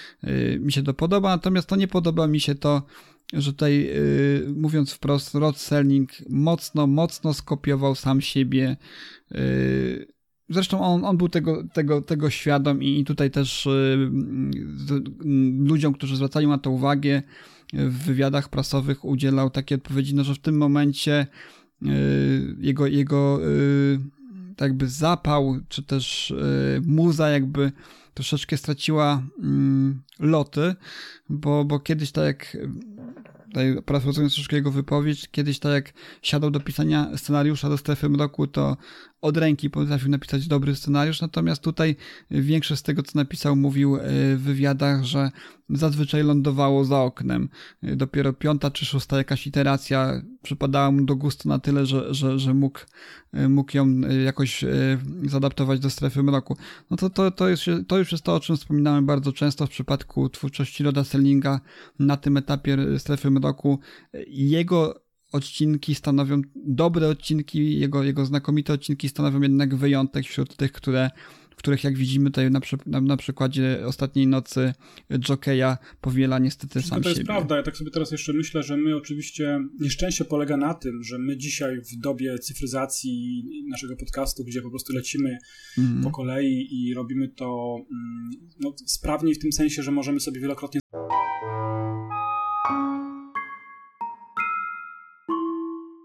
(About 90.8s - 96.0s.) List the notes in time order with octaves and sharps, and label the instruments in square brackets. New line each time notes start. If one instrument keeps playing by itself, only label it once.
[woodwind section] E2 A2
[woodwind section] G5 [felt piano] A#5 B5
[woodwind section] A2
G#5 D#6
[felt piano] C#4 C#6
[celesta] C#6 G#6 C7
A#5
E6 F6 C7 D#7
E4 C6 C#6